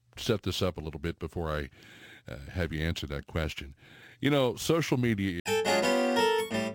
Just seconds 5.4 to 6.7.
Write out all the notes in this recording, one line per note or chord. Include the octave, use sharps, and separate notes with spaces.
A4 G5 G#5
F#3 G#3 C#4 D4 F4 G#4
B3 C#4 F4 G4
A4 A#4
C#6
A2 G3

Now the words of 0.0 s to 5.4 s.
set this up a little bit before I uh, have you answer that question. You know, social media